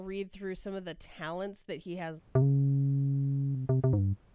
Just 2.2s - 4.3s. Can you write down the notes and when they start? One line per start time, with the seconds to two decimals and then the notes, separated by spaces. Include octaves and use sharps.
2.35 C3
2.42 C#3
3.55 C3
3.69 C3
3.84 C3
3.93 G#2
3.98 G2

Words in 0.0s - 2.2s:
read through some of the talents that he has